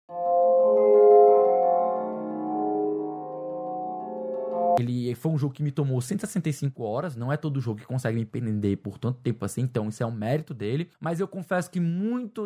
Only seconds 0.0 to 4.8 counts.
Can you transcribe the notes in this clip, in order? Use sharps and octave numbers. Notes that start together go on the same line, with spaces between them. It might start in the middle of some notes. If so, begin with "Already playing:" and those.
F3
C4
A3
G#3
G#4
F4
C4
F#3
F4
C#4
A3
D#3
D#3
B3
G#3
G3
F#4
D#4
C4
F#3
F#3
C#4
A3
C3
C#4
A3
F3